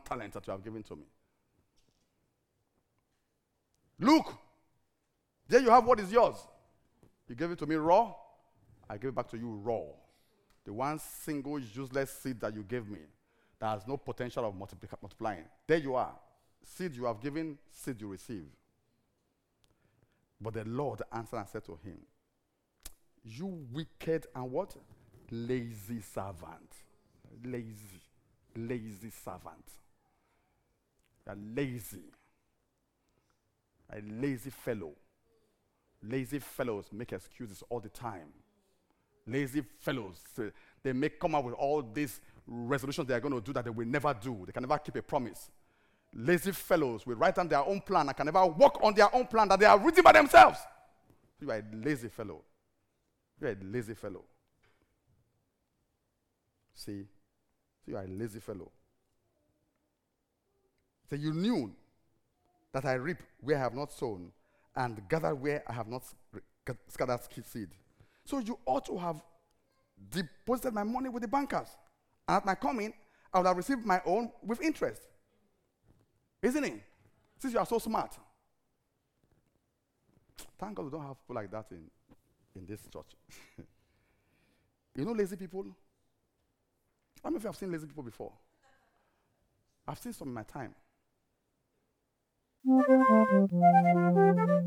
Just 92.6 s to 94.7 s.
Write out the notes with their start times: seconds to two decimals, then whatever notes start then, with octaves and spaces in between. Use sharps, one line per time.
92.66 C4
92.77 D5
92.87 C4 C5
92.98 C5
93.08 A3
93.30 G3
93.51 F3
93.61 F5
93.72 G5
93.83 F5
93.93 F4
94.14 G4
94.36 A4
94.46 D5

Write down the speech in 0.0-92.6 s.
talent that you have given to me. Look, there you have what is yours. You gave it to me raw, I give it back to you raw. The one single useless seed that you gave me that has no potential of multiplying. There you are. Seed you have given, seed you receive. But the Lord answered and said to him, You wicked and what? Lazy servant. Lazy. Lazy servant. You're lazy. A lazy fellow. Lazy fellows make excuses all the time. Lazy fellows, eh, they may come up with all these resolutions they are going to do that they will never do. They can never keep a promise. Lazy fellows will write down their own plan and can never work on their own plan that they are written by themselves. You are a lazy fellow. You are a lazy fellow. See? You are a lazy fellow. So you knew that I reap where I have not sown and gather where I have not scattered seed. So you ought to have deposited my money with the bankers. And at my coming, I would have received my own with interest. Isn't it? Since you are so smart. Thank God we don't have people like that in, in this church. you know lazy people? How many of you have seen lazy people before? I've seen some in my time.